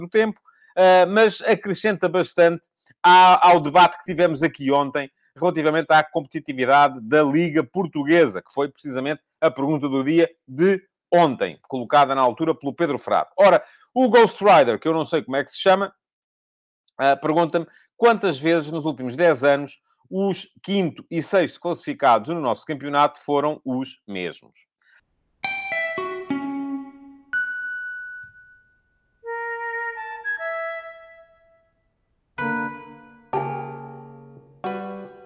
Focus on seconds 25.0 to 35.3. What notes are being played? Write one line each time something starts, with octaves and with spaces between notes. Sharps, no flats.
G5
E5
F#4
C#4
F#6
A#4
A5
G#6
E5
D3 A#3 B4
C#3 A#3 G4 G#5 A5
G3 F#4 B4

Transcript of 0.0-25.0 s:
do tempo, uh, mas acrescenta bastante ao debate que tivemos aqui ontem relativamente à competitividade da Liga Portuguesa, que foi precisamente a pergunta do dia de ontem, colocada na altura pelo Pedro Frado. Ora, o Ghost Rider, que eu não sei como é que se chama, uh, pergunta-me quantas vezes nos últimos 10 anos os quinto e sexto classificados no nosso campeonato foram os mesmos.